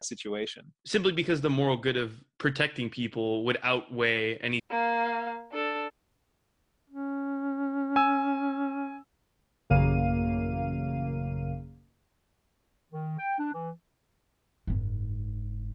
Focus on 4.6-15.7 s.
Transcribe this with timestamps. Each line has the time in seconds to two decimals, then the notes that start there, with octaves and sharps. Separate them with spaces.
4.71 A#3 F5
5.52 D4 A4
6.90 C#4
7.96 G#5 E6
9.70 A1 F#2 C#3 A#3 F5 D#7
12.92 D#3
13.18 G5
13.39 D4
13.54 E3
14.67 F#1 G#2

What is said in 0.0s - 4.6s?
situation. Simply because the moral good of protecting people would outweigh any